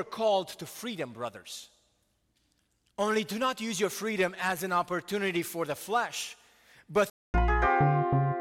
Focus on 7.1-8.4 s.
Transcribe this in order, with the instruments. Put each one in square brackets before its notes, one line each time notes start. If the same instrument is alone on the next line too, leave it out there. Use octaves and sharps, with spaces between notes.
[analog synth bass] A#1 [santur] F4 B5
[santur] G#4
C4 F4 G4
[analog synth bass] D3
C#3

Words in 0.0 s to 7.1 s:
called to freedom, brothers. Only do not use your freedom as an opportunity for the flesh, but